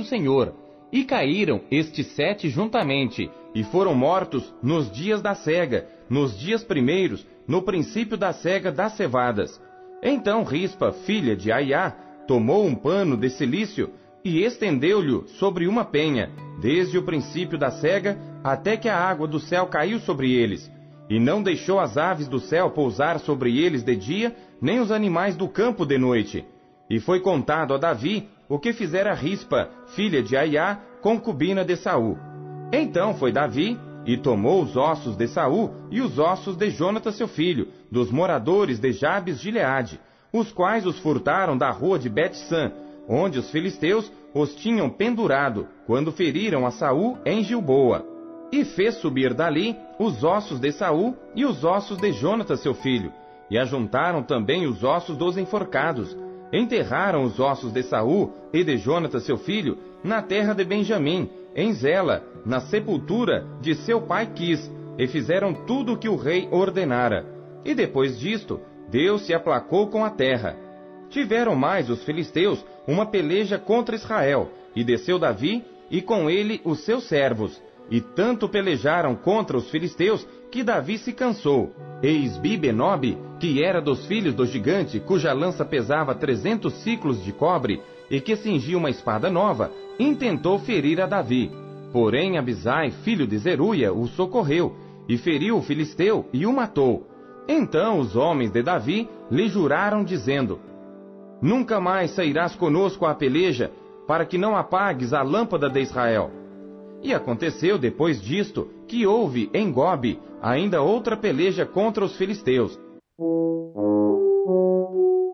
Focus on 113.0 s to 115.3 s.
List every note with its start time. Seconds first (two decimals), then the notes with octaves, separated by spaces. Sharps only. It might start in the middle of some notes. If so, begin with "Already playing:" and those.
113.20 E3
113.76 G#2
114.10 G4
114.46 F#3
114.94 F#4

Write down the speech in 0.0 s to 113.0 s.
Senhor. E caíram estes sete juntamente, e foram mortos nos dias da cega, nos dias primeiros, no princípio da cega das cevadas. Então Rispa, filha de Aiá, tomou um pano de silício e estendeu-lhe sobre uma penha, desde o princípio da cega até que a água do céu caiu sobre eles, e não deixou as aves do céu pousar sobre eles de dia, nem os animais do campo de noite. E foi contado a Davi o que fizera Rispa, filha de Aiá, concubina de Saul. Então foi Davi e tomou os ossos de Saul e os ossos de Jonatas seu filho, dos moradores de Jabes de Leade, os quais os furtaram da rua de Bet-San, onde os filisteus os tinham pendurado, quando feriram a Saul em Gilboa. E fez subir dali os ossos de Saul e os ossos de Jonatas seu filho, e ajuntaram também os ossos dos enforcados. Enterraram os ossos de Saul e de Jonatas seu filho na terra de Benjamim, em Zela, na sepultura de seu pai quis, e fizeram tudo o que o rei ordenara. E depois disto, Deus se aplacou com a terra. Tiveram mais os filisteus uma peleja contra Israel, e desceu Davi, e com ele os seus servos. E tanto pelejaram contra os filisteus, que Davi se cansou. E Isbi Benob, que era dos filhos do gigante, cuja lança pesava trezentos ciclos de cobre, e que cingia uma espada nova, intentou ferir a Davi. Porém Abisai, filho de Zeruia, o socorreu, e feriu o filisteu e o matou. Então os homens de Davi lhe juraram, dizendo: Nunca mais sairás conosco à peleja, para que não apagues a lâmpada de Israel. E aconteceu depois disto que houve em Gobe ainda outra peleja contra os filisteus.